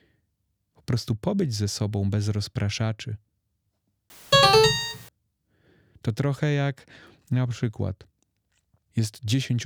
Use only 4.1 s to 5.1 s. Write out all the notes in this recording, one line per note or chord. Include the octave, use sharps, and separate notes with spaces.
C#5
G4
A4
A#5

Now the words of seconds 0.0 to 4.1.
Po prostu pobyć ze sobą bez rozpraszaczy.